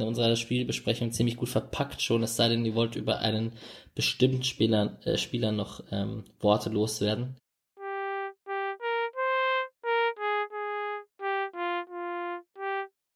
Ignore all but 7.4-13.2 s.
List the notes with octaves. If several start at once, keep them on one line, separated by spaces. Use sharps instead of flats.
G4
G4
A#4
C5
A#4
G#4
G#4
G4
F4
F4
G4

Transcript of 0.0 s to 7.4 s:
unserer Spielbesprechung ziemlich gut verpackt schon, es sei denn, ihr wollt über einen bestimmten Spieler, äh, Spieler noch ähm, Worte loswerden.